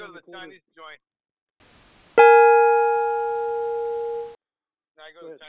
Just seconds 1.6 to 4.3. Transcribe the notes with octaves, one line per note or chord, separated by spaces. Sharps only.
A#4 G#5